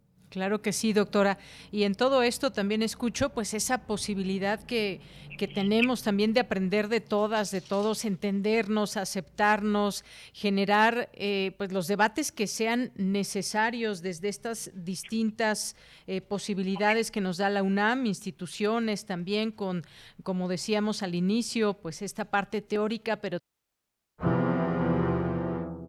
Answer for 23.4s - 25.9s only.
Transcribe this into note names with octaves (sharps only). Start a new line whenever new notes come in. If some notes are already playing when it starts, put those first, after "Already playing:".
E2 C3 E3 F3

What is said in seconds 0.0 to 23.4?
Claro que sí, doctora. Y en todo esto también escucho pues esa posibilidad que, que, tenemos también de aprender de todas, de todos, entendernos, aceptarnos, generar eh, pues los debates que sean necesarios desde estas distintas eh, posibilidades que nos da la UNAM, instituciones también con, como decíamos al inicio, pues esta parte teórica, pero